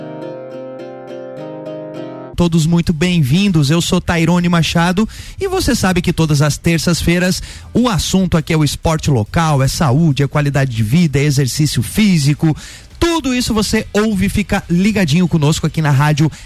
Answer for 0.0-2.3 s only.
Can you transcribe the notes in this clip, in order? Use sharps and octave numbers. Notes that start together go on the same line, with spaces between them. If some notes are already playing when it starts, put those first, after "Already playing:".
Already playing: C3 D#3 G3 A#3 D#4 A#4
C4 F4 C5
C4 F4 C5
G3 C4 F4 C5
G3 C4 F4 C5
D#3 G#3 D#4
D#3 G#3 D#4
C3 F3 C4 D#4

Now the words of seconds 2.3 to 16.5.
todos muito bem-vindos. Eu sou Tairone Machado e você sabe que todas as terças-feiras o assunto aqui é o esporte local, é saúde, é qualidade de vida, é exercício físico, tudo isso você ouve fica ligadinho conosco aqui na rádio